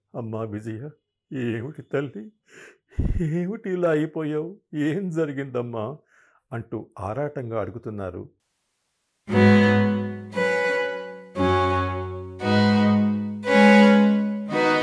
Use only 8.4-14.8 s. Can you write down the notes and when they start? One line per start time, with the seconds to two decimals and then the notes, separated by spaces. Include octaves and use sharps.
9.29 G#2 F#3 B3
10.34 F#3 C#4 B4
11.37 F#2 F#3 C#4
12.41 G#2 G#3 D#4 F#4 B4
13.45 G#3 C#4 B4
14.49 D#3 B3 D#4 F#4 B4